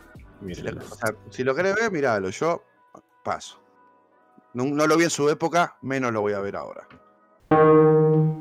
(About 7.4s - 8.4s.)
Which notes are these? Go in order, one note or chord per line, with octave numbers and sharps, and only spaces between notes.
D#3